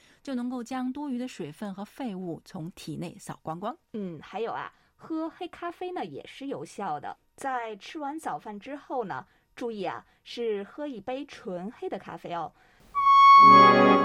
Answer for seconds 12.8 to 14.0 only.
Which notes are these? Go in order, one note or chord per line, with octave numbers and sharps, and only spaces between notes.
C#6
B2 G3 C#4 G#4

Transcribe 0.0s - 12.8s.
就能够将多余的水分和废物从体内扫光光。嗯，还有啊，喝黑咖啡呢也是有效的。在吃完早饭之后呢，注意啊，是喝一杯纯黑的咖啡哦。